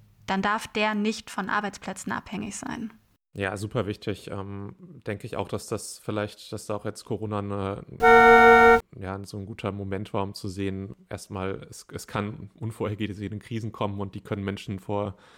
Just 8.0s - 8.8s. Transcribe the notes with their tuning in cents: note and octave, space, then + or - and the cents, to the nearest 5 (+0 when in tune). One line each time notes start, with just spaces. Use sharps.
A#3 +0 A#4 -20 F#5 +0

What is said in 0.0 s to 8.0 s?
dann darf der nicht von Arbeitsplätzen abhängig sein. Ja, super wichtig. Ähm, denke ich auch, dass das vielleicht, dass da auch jetzt Corona eine,